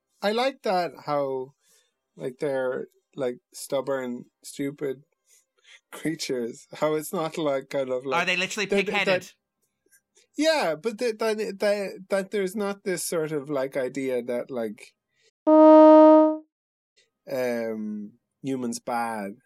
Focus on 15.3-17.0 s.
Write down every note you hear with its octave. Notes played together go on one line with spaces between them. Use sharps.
D#4